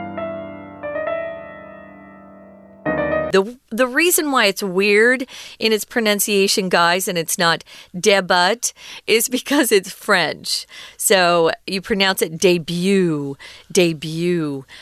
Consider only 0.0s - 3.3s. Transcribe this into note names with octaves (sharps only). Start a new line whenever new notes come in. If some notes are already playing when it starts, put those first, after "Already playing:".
Already playing: G2 E3 B3 F5
E5
D5
D#5
E5
D#2 D3 F#3 B3 D#5
D5
D#5